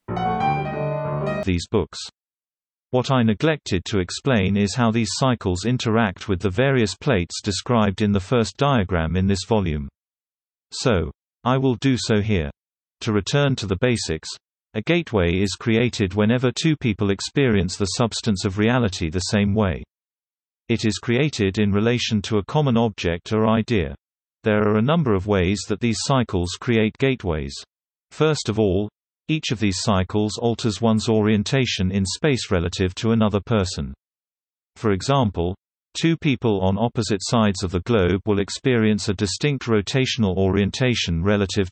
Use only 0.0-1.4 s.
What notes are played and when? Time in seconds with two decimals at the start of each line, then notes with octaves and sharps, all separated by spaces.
0.08 A#1
0.16 F#5
0.25 A3
0.40 D2 G5
0.57 G3
0.65 D#5
0.73 D3
0.89 D4
1.05 D2
1.21 G3
1.26 D#5